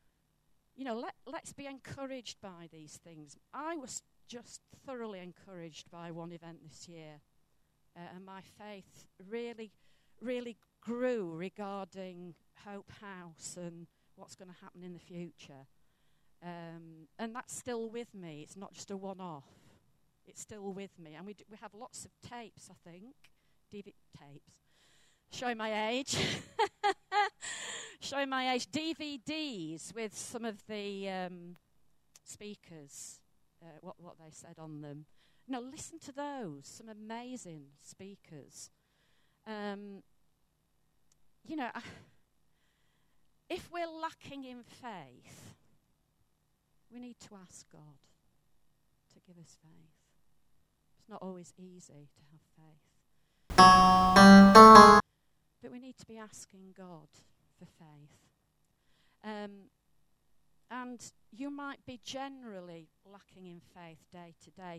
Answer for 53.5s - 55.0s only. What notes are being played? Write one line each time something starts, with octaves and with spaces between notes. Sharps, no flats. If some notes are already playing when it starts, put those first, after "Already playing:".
F#3
G3
A3
G#3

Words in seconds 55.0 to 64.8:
but we need to be asking God for faith. Um, and you might be generally lacking in faith day to day.